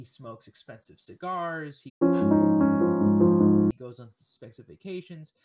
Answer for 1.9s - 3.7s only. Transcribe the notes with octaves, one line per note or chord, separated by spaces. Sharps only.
F3 C#4
G#2
D#4
F3
G#2 C#4
F3
G#2
F3
G#2